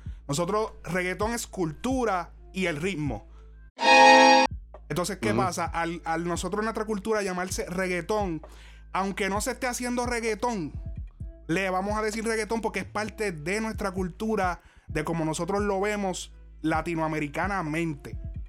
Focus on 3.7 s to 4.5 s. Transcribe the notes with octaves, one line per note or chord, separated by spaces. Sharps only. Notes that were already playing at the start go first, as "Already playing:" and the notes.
A3 C4 E4 A4 G#5 A#5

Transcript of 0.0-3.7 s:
Nosotros, reggaetón es cultura y el ritmo.